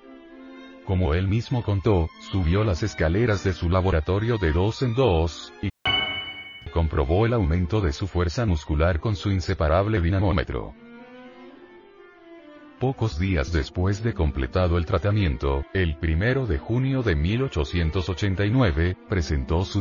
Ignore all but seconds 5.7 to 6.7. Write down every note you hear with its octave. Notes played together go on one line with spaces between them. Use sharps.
C#7 F#7